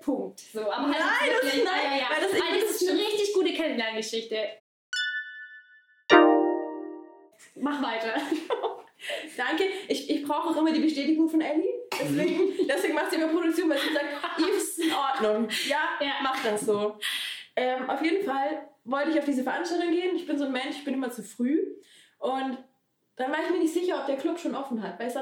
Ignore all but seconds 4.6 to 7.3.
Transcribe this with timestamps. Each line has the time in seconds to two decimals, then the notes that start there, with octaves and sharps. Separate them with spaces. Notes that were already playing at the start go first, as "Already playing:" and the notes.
4.93 F#6 A6
6.10 D#4 F4 G4 A#4 D5 A#5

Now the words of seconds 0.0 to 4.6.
Punkt. So, aber halt Nein, das- wirklich, nein, ja, ja. weil das ist Weil das ist eine richtig gute Kennenlerngeschichte.